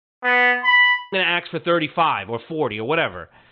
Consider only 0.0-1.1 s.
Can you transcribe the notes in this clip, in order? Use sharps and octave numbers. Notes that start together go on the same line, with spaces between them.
B3
B5